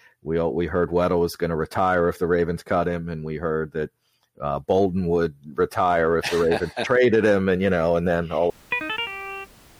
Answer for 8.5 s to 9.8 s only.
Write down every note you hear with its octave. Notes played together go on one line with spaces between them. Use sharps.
B4
D#4
A4
A#4
G4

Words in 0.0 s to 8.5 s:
we we heard Weddle was going to retire if the Ravens cut him, and we heard that uh, Boldin would retire if the Ravens traded him, and you know, and then all